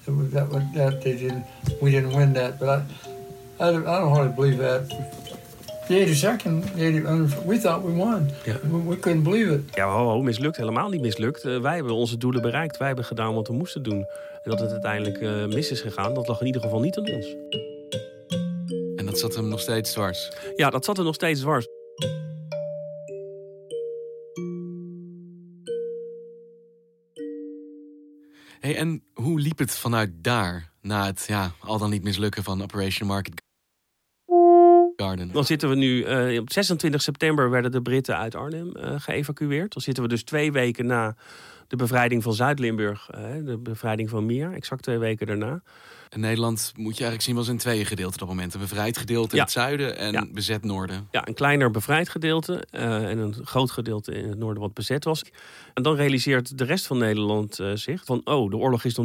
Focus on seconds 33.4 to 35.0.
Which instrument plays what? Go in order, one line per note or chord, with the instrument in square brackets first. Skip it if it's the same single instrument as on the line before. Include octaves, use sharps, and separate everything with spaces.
[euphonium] F4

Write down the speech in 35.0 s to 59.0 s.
Garden? Dan zitten we nu, eh, op 26 september werden de Britten uit Arnhem eh, geëvacueerd. Dan zitten we dus twee weken na de bevrijding van Zuid-Limburg, eh, de bevrijding van Mier, exact twee weken daarna. In Nederland moet je eigenlijk zien als in tweeën gedeeld op dat moment. Een bevrijd gedeelte in Ja. het zuiden en Ja. bezet noorden. Ja, een kleiner bevrijd gedeelte eh, en een groot gedeelte in het noorden wat bezet was. En dan realiseert de rest van Nederland eh, zich van, oh, de oorlog is nog